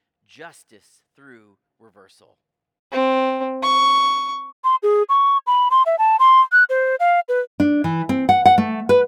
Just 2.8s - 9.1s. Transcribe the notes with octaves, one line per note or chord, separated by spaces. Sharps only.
C4
C#6
C6
G#4
C#6
B5
C6
E5
A5
C6
F#6
C5
F5
B4
D4
E3
C4
F#5
F#5
A3
B4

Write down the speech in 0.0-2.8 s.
justice through reversal.